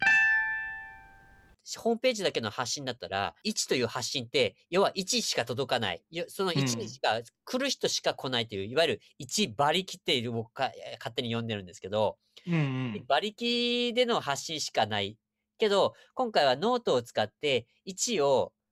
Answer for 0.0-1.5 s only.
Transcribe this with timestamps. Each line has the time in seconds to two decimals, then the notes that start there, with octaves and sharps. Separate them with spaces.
0.02 G5 A5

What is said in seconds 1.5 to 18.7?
ホームページだけの発信だったら、1という発信って、要は1しか届かない。よその1にしか、来る人しか来ないという、いわゆる1馬力っていう僕か勝手に呼んでるんですけど、うんう ん。馬力での発信しかない。けど、今回はノートを使って、1を